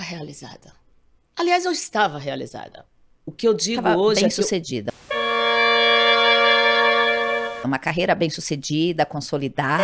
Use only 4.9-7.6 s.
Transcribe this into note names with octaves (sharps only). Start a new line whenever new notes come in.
A#3 C#5 D5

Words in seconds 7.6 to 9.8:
uma carreira bem sucedida, consolidada